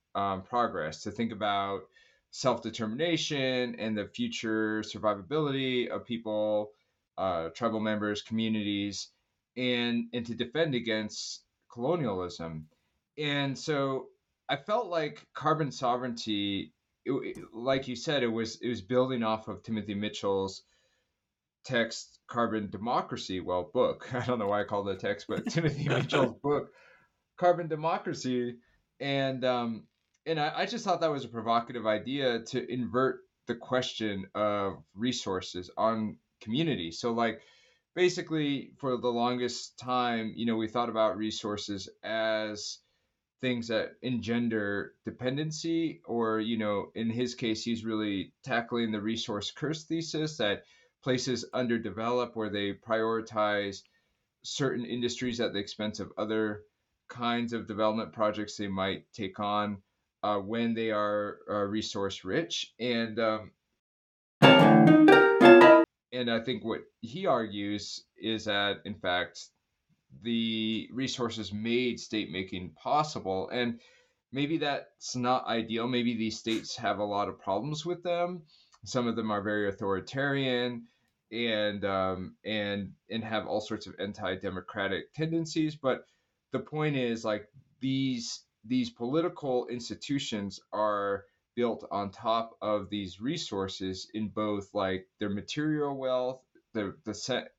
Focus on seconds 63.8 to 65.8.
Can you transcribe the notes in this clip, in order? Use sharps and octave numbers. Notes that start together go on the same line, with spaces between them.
D#2 C3 A#4 C#5 A5
A2 D3 E3
D#4
G4 A#4
B3 F4 C#5 A5
E4 A#4 D#5 A5 B5